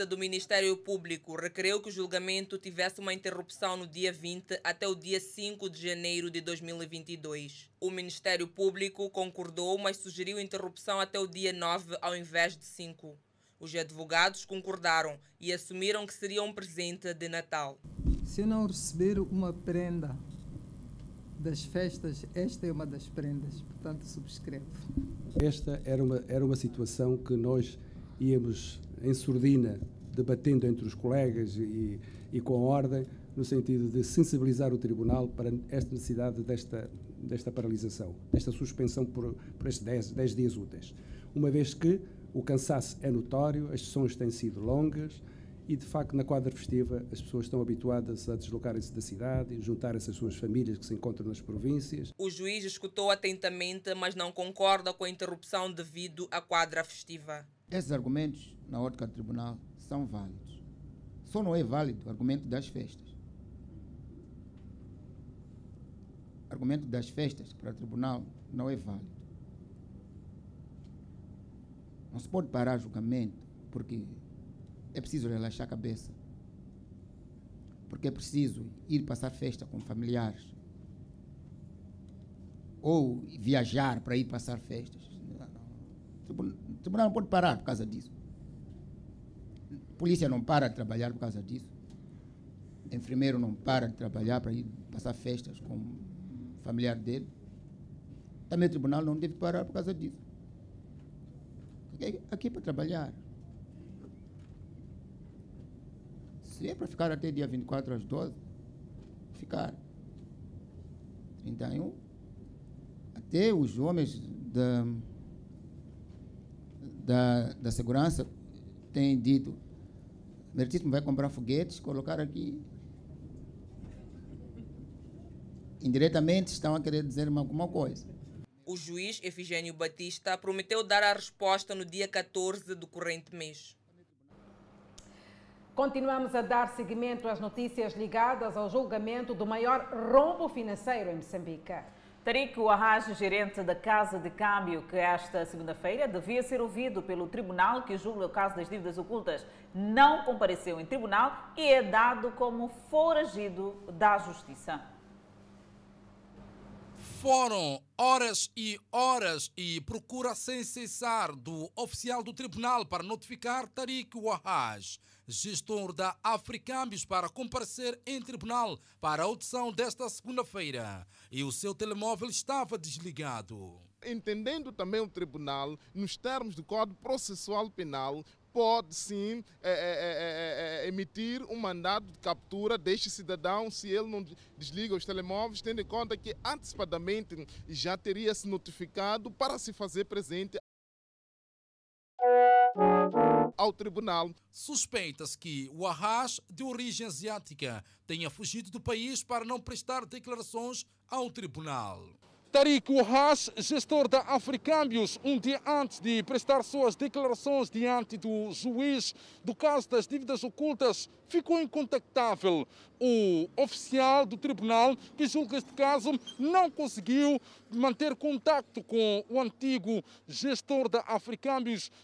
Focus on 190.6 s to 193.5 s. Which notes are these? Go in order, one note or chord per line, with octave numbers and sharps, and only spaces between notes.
B4 F#5
F#3 D4 G#4
D#3 A#3 B3 D4 F4 A4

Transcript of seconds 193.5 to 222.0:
ao tribunal. Suspeita-se que o Arras, de origem asiática, tenha fugido do país para não prestar declarações ao tribunal. Tariq Wahas, gestor da Africâmbios, um dia antes de prestar suas declarações diante do juiz do caso das dívidas ocultas, ficou incontactável. O oficial do tribunal que julga este caso não conseguiu manter contato com o antigo gestor da Africâmbios,